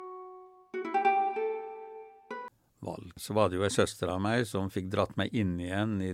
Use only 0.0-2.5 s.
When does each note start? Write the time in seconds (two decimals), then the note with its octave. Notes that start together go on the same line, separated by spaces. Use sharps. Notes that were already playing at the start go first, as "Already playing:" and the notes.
Already playing: F#4
0.74 F#4
0.85 E4
0.94 G4
1.05 G4
1.36 A4
2.31 B4